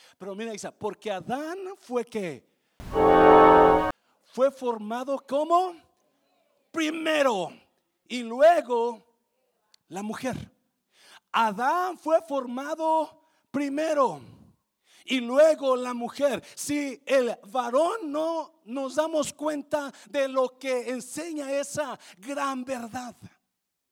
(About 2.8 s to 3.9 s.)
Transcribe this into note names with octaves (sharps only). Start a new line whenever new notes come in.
F2 D#4 G4 A4 C#5 F#5